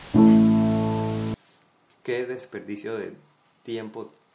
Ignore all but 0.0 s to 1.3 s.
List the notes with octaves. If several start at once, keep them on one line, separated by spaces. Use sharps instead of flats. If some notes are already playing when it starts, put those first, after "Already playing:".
A1 A2 A3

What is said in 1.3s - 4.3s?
Qué desperdicio de tiempo